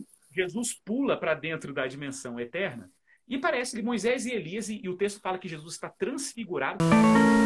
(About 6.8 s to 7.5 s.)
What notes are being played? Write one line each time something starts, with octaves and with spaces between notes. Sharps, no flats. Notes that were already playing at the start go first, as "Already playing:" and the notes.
Already playing: E3
A3 D5
C#5
C#4 A#4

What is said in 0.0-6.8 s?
Jesus pula para dentro da dimensão eterna e parece que Moisés e Elias, e, e, o texto fala que Jesus está transfigurado.